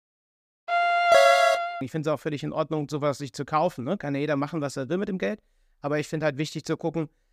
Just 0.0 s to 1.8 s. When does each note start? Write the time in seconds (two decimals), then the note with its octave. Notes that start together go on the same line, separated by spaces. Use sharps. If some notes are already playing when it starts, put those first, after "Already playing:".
0.69 F5
1.12 C#5 E5